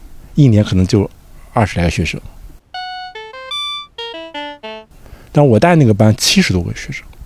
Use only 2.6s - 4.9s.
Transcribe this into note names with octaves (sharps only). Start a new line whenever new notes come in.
F#5
A4
C5
D6
A#4
E4
D4
A3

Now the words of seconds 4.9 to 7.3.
但我带那个班七十多个学生。